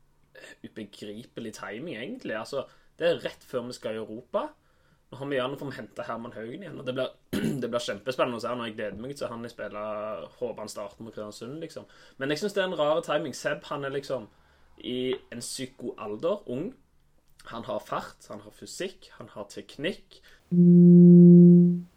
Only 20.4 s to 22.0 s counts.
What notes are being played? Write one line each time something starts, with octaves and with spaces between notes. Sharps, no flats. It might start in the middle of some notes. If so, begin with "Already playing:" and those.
F3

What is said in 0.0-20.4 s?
eh, ubegripelig timing, egentlig. Altså, det er rett før vi skal i Europa. Nå har vi gjerne fått hente Herman Haugen igjen, og det blir, det blir kjempespennende å se når jeg gleder meg til han jeg spiller Håper han starter med Kristiansund, liksom. Men jeg syns det er en rar timing. Seb han er liksom i en psykoalder, ung. Han har fart, han har fysikk, han har teknikk.